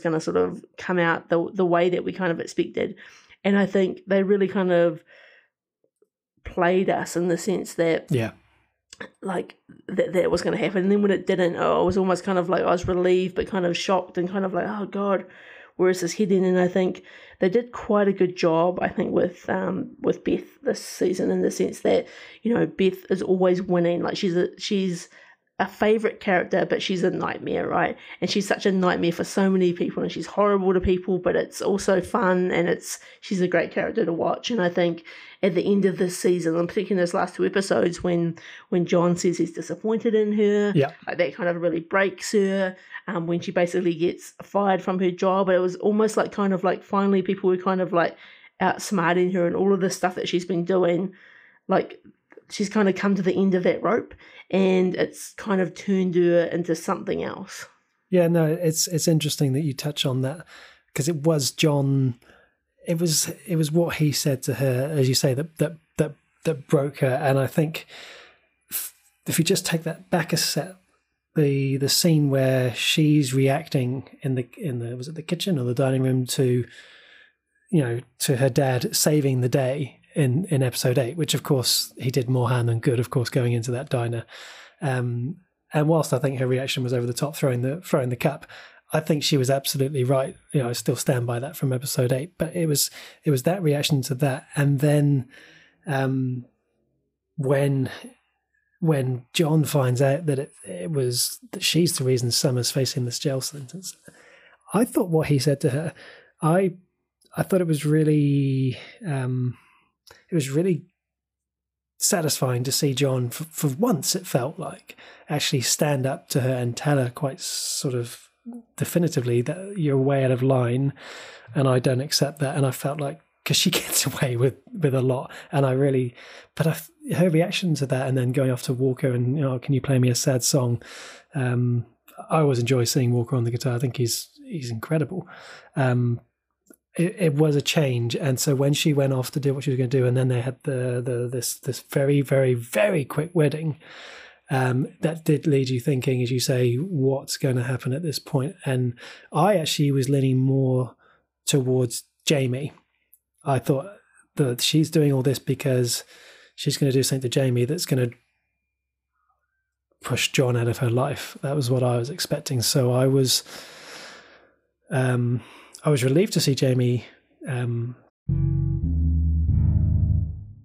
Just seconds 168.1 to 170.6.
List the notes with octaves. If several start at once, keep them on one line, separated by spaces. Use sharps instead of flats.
F#1 C#3 E3
D#2 E3 C4
F#1 D#2 G#2 C#3